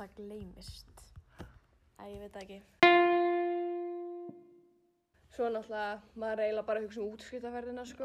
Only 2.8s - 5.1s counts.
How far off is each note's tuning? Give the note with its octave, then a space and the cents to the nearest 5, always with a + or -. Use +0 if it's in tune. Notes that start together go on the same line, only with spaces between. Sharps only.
F4 +0